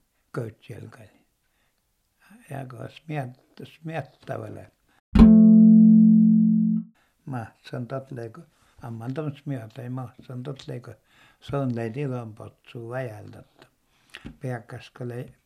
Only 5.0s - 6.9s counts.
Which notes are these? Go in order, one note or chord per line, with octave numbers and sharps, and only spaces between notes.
F3 A3